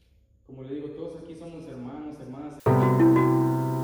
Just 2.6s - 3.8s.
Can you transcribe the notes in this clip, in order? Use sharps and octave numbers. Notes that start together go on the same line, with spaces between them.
C3 G3 B3 A4
F#4
E4
F#4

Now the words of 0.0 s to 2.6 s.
Como le digo, todos aquí somos hermanos, hermanas